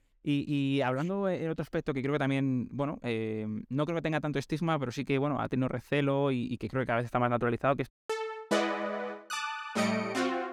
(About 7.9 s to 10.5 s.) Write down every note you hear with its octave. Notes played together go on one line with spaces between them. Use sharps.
A4
G#3 E4 B4 D5 D#5 F#5
A5 D6 D#6 F#6
A2 G3 A3 D#5 C#7 D7
C4 F4 F#4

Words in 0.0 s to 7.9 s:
Y, y, hablando en otro aspecto que creo que también, bueno, eh, no creo que tenga tanto estigma, pero sí que, bueno, ha tenido recelo y, que creo que cada vez está más naturalizado, que es